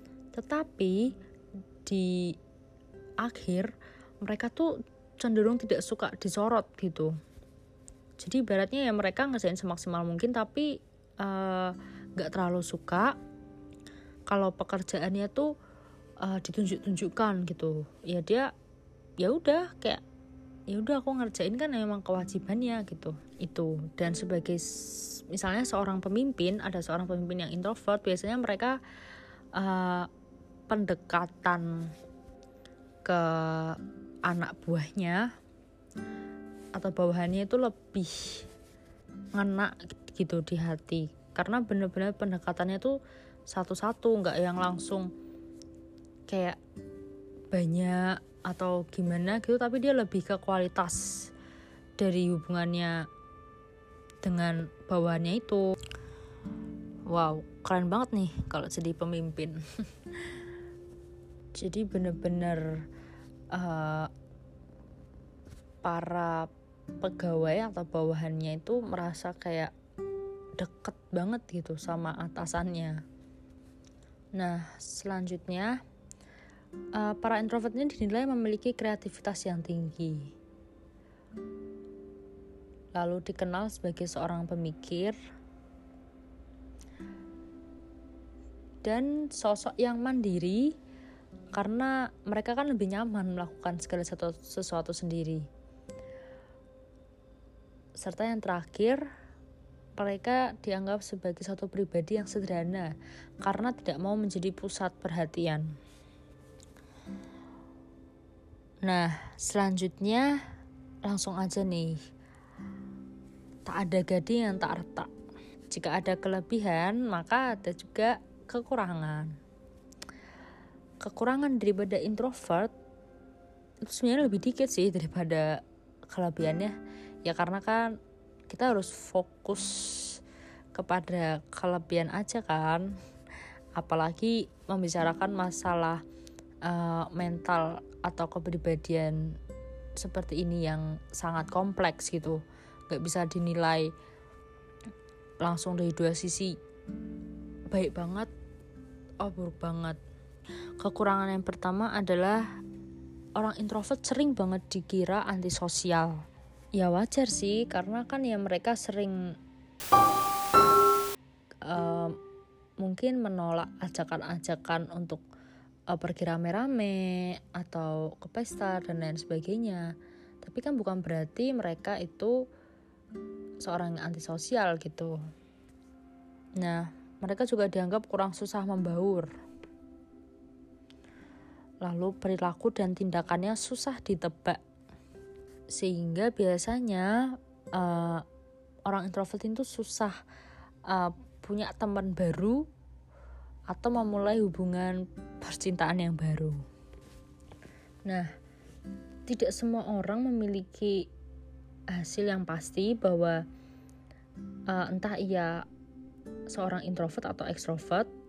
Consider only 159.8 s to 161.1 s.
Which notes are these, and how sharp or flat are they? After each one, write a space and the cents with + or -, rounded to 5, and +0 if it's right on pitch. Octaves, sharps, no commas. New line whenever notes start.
G5 +20 D6 -5
G4 +45 C#6 -35 E6 +25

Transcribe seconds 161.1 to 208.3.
uh, mungkin menolak ajakan-ajakan untuk uh, pergi rame-rame atau ke pesta dan lain sebagainya. Tapi kan bukan berarti mereka itu seorang yang antisosial gitu. Nah, mereka juga dianggap kurang susah membaur. Lalu perilaku dan tindakannya susah ditebak. Sehingga biasanya uh, orang introvert itu susah uh, punya teman baru atau memulai hubungan percintaan yang baru. Nah, tidak semua orang memiliki hasil yang pasti bahwa uh, entah ia seorang introvert atau ekstrovert